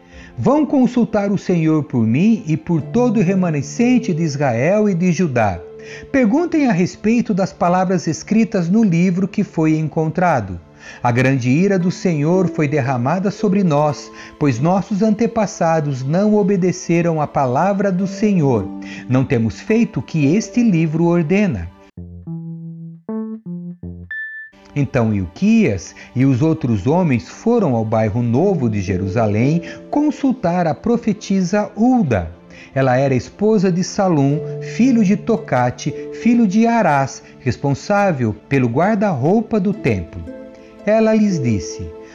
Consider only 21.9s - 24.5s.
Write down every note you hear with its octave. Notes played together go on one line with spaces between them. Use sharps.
F2
E3
A3
F3
F2
A6